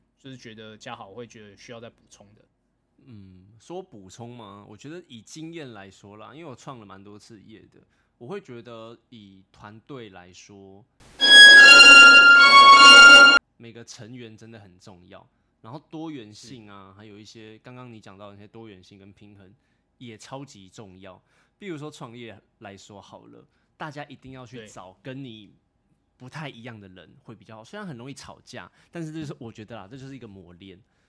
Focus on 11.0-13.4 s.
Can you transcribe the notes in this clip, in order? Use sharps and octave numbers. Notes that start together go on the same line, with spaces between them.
G#6
F6
C#6
F6